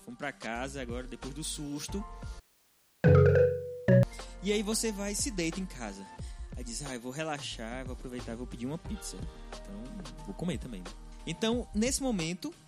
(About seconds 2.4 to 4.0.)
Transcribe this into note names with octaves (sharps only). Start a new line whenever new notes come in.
F#2 C#3 E3 B4
G#4
A#4
B4
B2 F#3 C#5